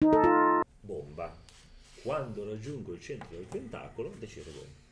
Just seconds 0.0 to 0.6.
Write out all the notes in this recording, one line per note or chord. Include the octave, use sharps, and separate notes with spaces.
D#4
A4
F4